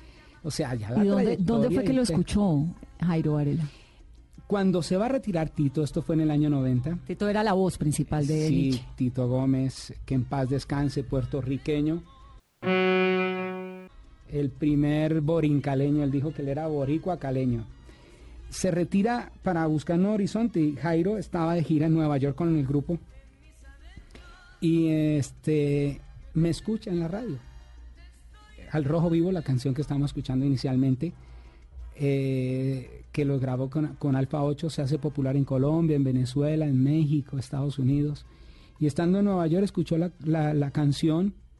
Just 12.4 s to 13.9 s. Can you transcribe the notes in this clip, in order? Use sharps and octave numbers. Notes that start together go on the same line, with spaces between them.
F#3